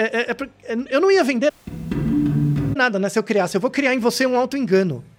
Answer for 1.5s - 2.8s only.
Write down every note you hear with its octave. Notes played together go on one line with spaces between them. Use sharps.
E3
D2 E4
D4
D3
A1 C#4